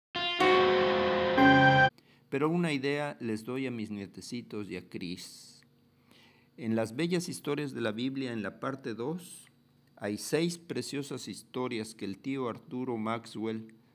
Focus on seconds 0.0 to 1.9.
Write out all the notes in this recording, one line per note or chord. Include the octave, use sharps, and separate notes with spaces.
F4
G#3 C4 F4 F#4
C#3 G5 C6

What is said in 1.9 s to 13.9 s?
Pero una idea les doy a mis nietecitos y a Cris. En las bellas historias de la Biblia, en la parte 2, hay seis preciosas historias que el tío Arturo Maxwell